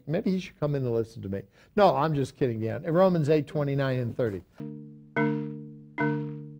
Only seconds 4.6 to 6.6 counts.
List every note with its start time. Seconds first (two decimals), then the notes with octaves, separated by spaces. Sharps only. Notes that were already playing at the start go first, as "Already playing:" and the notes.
Already playing: D3 A3 D4
5.16 D3 A3 D4
5.98 D3 A3 D4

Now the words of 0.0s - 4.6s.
Maybe he should come in and listen to me. No, I'm just kidding. Yeah. Romans 8, 29 and 30.